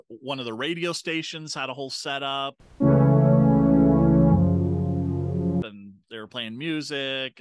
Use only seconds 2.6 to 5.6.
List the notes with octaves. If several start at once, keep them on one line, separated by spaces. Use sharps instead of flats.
C#2 C#3 E3 A3 C#4
F#2 C#3 F3